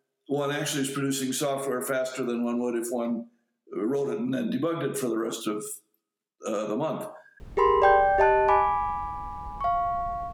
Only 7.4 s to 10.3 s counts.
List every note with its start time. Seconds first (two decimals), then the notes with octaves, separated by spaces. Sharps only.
7.57 G4 G#4 A#4 B5 C6
7.82 D5 G5 G6
8.18 G4 D#5 A5 F#6
8.48 G#5 B5 D6
9.61 F5 C#6